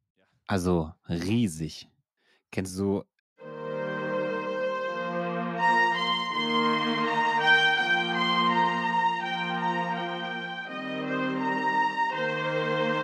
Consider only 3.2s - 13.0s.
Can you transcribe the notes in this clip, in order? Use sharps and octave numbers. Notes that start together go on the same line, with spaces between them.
D#3 G3 A#3 C5
F3 A#3
A#5
C6
D#3 A#3 C6
A#5
G5
F3 A#3 G5
C6
A#5
F3 A#3 G5
A#5
G5
D#3 G3 C4 D#5
C5
A#5
D#3 A#3 C5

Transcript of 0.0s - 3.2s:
Ja. Also riesig. Kennst du,